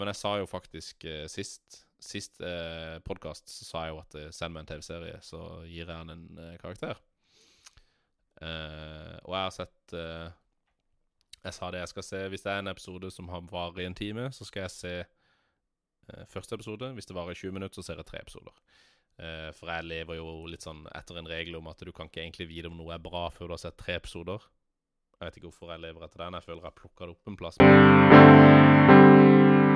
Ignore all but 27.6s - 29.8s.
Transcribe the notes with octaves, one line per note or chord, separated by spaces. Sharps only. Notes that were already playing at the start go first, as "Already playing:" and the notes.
Already playing: G2 D3 G3 C4 C5
G2 D3 A3 C4
D3 G3 C4